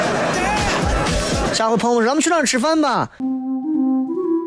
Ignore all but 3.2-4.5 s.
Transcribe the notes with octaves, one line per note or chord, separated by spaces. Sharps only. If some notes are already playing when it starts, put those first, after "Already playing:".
Already playing: C4
D#4
C4
E4
F#4
E4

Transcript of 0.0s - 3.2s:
下回朋友们说咱们去哪儿吃饭吧？